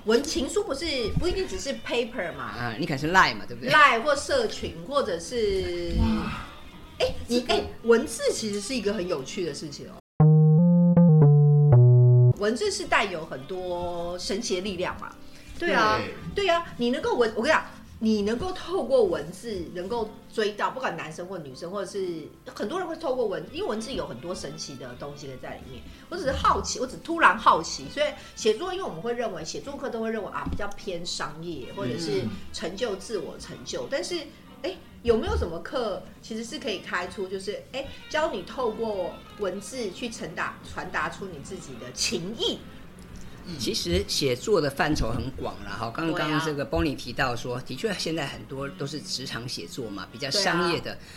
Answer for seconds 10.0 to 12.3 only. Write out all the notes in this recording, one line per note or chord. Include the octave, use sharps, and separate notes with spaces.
D#3
F3
F3
D#3
D3
B2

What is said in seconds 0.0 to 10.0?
文情书不是 不一定只是 paper 嘛啊，你可能是 lie 嘛，对不对？lie 或社群，或者是，哎、你哎、文字其实是一个很有趣的事情哦。